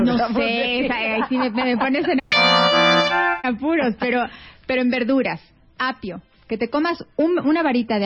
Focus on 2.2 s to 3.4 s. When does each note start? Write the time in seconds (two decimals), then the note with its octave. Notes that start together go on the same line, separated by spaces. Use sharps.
2.33 F3 A#3 B3 D5
2.71 F3 B3 E4
3.09 F4 G5 A5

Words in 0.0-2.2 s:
No sé, ahí sí me, me pones en